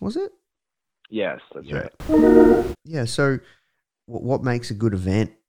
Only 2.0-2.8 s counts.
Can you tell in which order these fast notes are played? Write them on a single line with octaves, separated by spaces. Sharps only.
D#4 A#4 A#3 F#4 F4